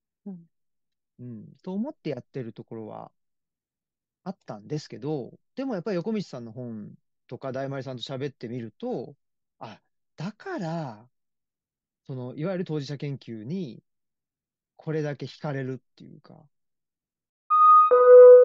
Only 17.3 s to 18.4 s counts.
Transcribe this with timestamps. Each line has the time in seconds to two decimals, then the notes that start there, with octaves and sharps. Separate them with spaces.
17.50 D#6
17.91 B4